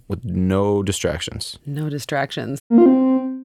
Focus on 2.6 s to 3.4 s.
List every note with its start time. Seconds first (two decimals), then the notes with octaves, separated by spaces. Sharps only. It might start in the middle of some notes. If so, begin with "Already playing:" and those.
2.70 A#3
2.78 F4
2.86 C4